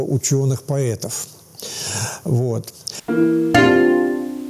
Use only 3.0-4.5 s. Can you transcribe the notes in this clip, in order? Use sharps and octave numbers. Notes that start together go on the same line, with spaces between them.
E3 A#3
C4 D4 F4 G4 A6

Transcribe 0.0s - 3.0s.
ученых-поэтов. Вот.